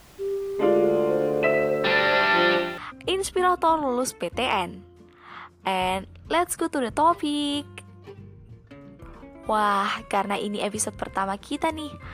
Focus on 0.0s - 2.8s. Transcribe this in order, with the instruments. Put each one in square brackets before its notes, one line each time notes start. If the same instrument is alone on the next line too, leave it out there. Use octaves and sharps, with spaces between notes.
[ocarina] G4
[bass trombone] D2 [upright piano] G#3 D4 F4
[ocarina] C5
[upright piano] E5 B6 E7
[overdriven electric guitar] G3 D4
[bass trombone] F3